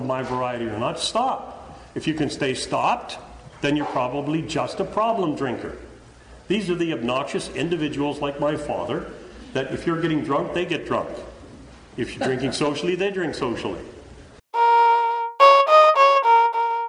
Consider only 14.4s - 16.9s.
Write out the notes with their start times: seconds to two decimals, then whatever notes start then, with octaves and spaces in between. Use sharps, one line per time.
14.56 A#4
15.40 C#5
15.69 D#5
15.97 C#5
16.25 A#4
16.55 A#4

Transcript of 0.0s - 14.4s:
my variety or not, stop. If you can stay stopped, then you're probably just a problem drinker. These are the obnoxious individuals like my father that if you're getting drunk, they get drunk. If you're drinking socially, they drink socially.